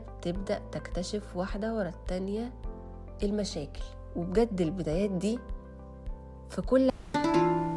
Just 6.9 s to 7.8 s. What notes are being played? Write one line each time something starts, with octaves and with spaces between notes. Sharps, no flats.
D4
E4
E3 F4